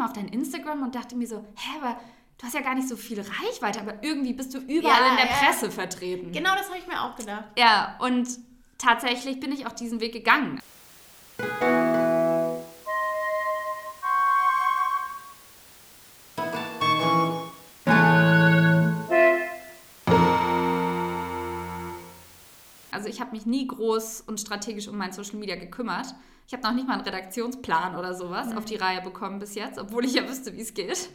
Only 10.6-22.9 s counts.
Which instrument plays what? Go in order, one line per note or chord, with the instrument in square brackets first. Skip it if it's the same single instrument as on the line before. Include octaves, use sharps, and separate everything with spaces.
[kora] G#4 B4
[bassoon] E3 [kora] B3 E4 F#4
[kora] B4
[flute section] D#5 C6
F#5 C6 C#6 G6
[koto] B3 E4
A#3 F#4 A5
[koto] A#2 D#3 A5 [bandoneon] C#6
[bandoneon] E3 C#6 [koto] F3 G#3 C#4
[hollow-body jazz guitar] E2 A2 G#5 [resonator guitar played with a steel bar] G#3 A3 [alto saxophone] C#5 [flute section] F#6
[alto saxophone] C4 [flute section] F4 E5
[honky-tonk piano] F2 A#4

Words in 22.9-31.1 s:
Also ich habe mich nie groß und strategisch um mein Social Media gekümmert. Ich habe noch nicht mal einen Redaktionsplan oder sowas mhm. auf die Reihe bekommen bis jetzt, obwohl ich ja wüsste, wie es geht.